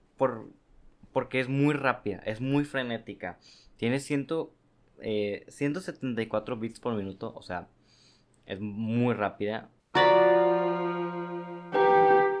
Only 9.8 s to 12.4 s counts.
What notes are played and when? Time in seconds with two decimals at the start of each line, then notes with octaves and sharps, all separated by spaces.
9.95 F3 F#4 D5 A#5 B5
11.74 G4 B4 G5 A#5